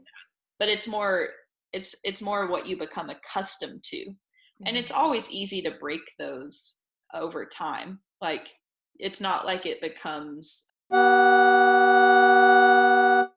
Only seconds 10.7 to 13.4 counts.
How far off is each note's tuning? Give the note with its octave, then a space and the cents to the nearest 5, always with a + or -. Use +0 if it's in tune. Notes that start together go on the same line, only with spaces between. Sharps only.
B3 -40 G4 -30 F#5 +0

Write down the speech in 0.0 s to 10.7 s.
that. But it's more it's it's more what you become accustomed to. Mm-hmm. And it's always easy to break those over time. Like it's not like it becomes